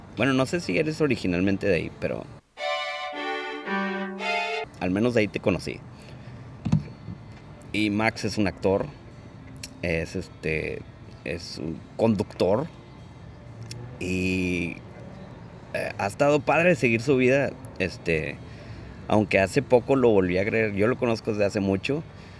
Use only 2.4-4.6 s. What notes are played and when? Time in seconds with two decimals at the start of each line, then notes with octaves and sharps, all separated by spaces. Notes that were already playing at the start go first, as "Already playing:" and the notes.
2.58 D5 E5 F#5 C6
3.14 D4 F#4 A4 G5
3.63 G3 F#4
4.18 G#4 A4 D#5 F5 F#5